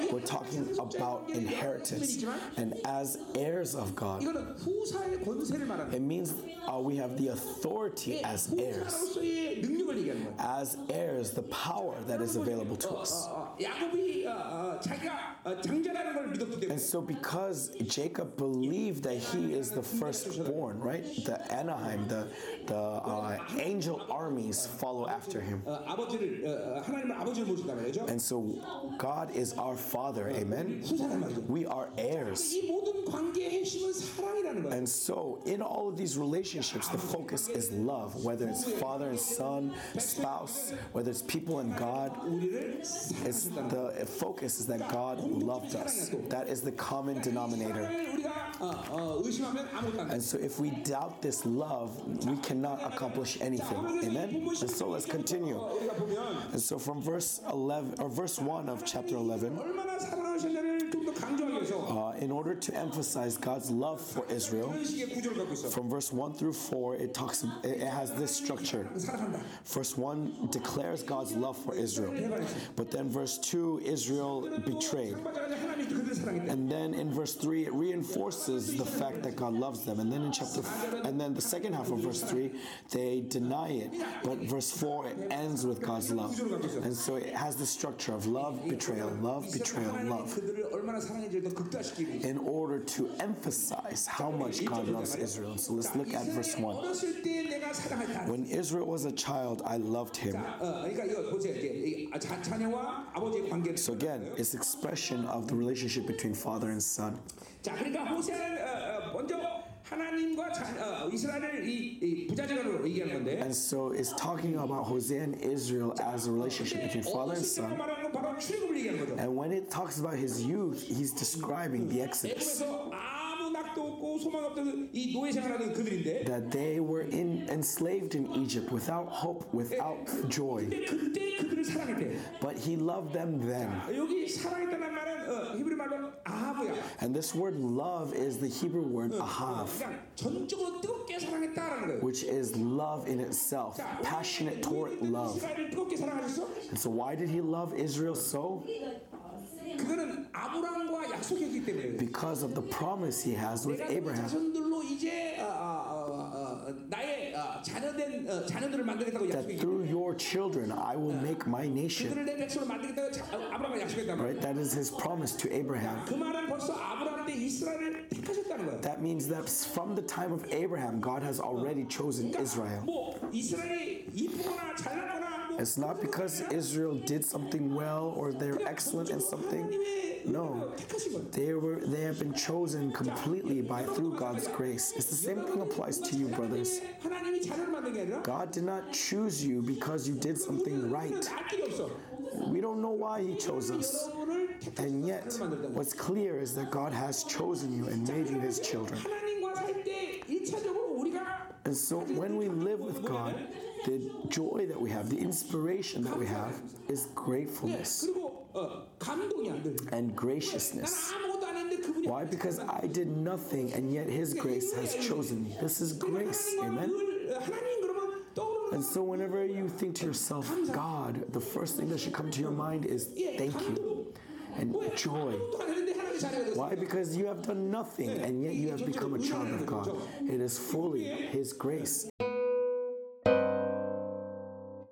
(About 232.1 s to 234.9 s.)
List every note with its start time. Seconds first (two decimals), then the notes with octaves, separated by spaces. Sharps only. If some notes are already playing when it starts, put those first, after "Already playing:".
232.20 B3
233.26 G2 C4 B4 D#5 F#5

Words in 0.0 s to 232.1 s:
We're talking about inheritance. And as heirs of God, it means uh, we have the authority as heirs. As heirs, the power that is available to us. And so, because Jacob believed that he is the firstborn, right? The Mahanaim, the, the uh, angel armies follow after him. And so, God is our Father, amen? We are heirs. And so, in all of these relationships, the focus is love, whether it's father and son, spouse, whether it's people and God. It's the focus is that God loved us. That is the common denominator. And so if we doubt this love, we cannot accomplish anything. Amen? And so let's continue. And so from verse 11 or verse 1 of chapter 11, uh, in order to emphasize God's love for Israel, from verse 1 through 4, it talks. It has this structure. Verse 1 declares God's love for Israel, but then verse 2, Israel betrayed. And then in verse 3, it reinforces the fact that God loves them. And then in chapter, f- and then the second half of verse 3, they deny it. But verse 4, it ends with God's love. And so it has the structure of love, betrayal, love, betrayal, love in order to emphasize how much God loves Israel. So let's look at verse 1. When Israel was a child, I loved him. So again, it's expression of the relationship between father and son. 자, 그러니까 호세아는 어, 어, 먼저 하나님과 자, 어, 이스라엘을 이, 이 부자지간으로 얘기하는 건데. And so it's talking about Hosea and Israel as a relationship between father and 어렸을 때가 son. 말하는 건 바로 출애굽을 얘기하는 거죠. And when it talks about his youth, he's describing the Exodus. 애굽에서 아무 낙도 없고 소망 없던 이 노예 생활하는 그들인데 That they were in, enslaved in Egypt without hope, without joy. 근데 그때 그들을 사랑했대. But he loved them then. 여기 사랑했다는 말은 어, 히브리 말로 아하브야. And this word love is the Hebrew word ahav, 그냥 전적으로 뜨겁게 사랑했다라는 거예요. which is love in itself, 자, passionate toward 왜 love. 이스라엘을 뜨겁게 사랑하셨어? And so why did he love Israel so? 그거는 아브라함과 약속했기 때문에. Because of the promise he has with 내가 그 Abraham. 자손들로 이제 어, 어, 어, 어, 나의 어, 자녀된 어, 자녀들을 만들겠다고 That 약속했기 through your children I will make my nation. 그들을 내 백성으로 만들겠다고 자- 어, 아브라함과 약속했단 말이야. Right? That is his promise to Abraham. 그 말은 벌써 아브라함 때 이스라엘을 택하셨다는 거야. That means that from the time of Abraham, God has already chosen Israel. 뭐 이스라엘이 이쁘거나 잘났거나 뭐 It's not because Israel did something well or they're excellent in something. No, they were they have been chosen completely by through God's grace. It's the same thing applies to you, brothers. God did not choose you because you did something right. We don't know why He chose us. And yet, what's clear is that God has chosen you and made you His children. And so, when we live with God, the joy that we have, the inspiration that we have, is gratefulness and graciousness. Why? Because I did nothing and yet His grace has chosen me. This is grace. Amen. And so, whenever you think to yourself, God, the first thing that should come to your mind is thank you and joy. Why? Because you have done nothing and yet you have become a child of God. It is fully His grace.